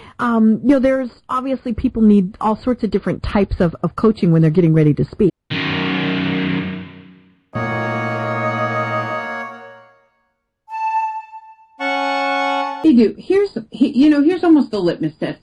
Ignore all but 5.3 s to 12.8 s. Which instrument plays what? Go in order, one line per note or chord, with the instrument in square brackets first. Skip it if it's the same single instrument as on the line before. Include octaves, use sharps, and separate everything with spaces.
[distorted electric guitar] F#2 D#3
[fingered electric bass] A#2 A3 [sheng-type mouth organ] A#3 C#5 F#5 [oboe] D#5
[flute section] A5
[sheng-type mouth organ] C#4 F#5 A5 C#6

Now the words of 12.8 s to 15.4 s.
They do. Here's, you know, here's almost the litmus test.